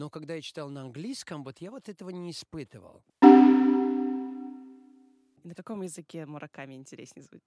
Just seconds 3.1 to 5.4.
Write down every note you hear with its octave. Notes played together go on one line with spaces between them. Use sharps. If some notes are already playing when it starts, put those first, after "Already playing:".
C4 D4 G4 F#5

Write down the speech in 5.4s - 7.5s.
На каком языке Мураками интереснее